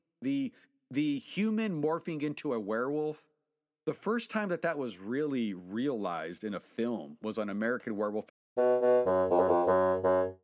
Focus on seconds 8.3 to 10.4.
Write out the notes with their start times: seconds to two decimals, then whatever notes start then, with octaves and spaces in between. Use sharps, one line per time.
8.57 B2
8.82 B2
9.06 F#2
9.30 F2
9.39 F#2
9.48 F2
9.67 F#2
10.04 F#2